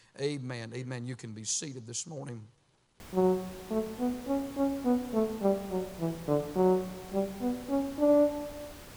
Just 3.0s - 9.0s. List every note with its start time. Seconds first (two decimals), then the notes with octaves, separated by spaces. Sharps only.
3.14 F#3
3.71 A3
3.99 B3
4.28 C#4
4.57 C#4
4.85 B3
5.14 A3
5.42 G3
5.71 F#3
6.00 E3
6.28 D3
6.56 F#3
7.13 G3
7.41 B3
7.70 C#4
7.99 D4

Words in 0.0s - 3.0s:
Amen. Amen. You can be seated this morning.